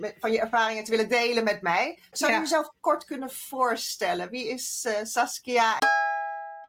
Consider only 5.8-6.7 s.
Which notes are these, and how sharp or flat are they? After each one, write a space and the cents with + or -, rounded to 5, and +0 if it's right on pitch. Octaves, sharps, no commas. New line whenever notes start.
E5 +0 G#5 -25